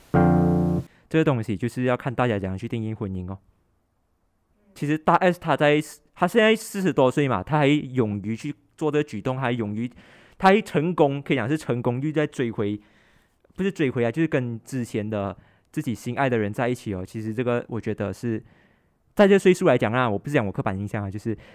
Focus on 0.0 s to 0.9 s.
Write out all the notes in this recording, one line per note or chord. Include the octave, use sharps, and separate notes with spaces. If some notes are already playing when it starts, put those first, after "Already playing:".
F2 D3 F5 G5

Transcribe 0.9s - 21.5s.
这个东西就是要看大家怎样去定义婚姻哦。其实大 S 他在 他现在四十多岁嘛，他还勇于去做这个举动，还勇于他还成功，可以讲是成功，又在追回，不是追回啊，就是跟之前的自己心爱的人在一起哦。其实这个我觉得是在这岁数来讲啊，我不是讲我刻板印象啊，就是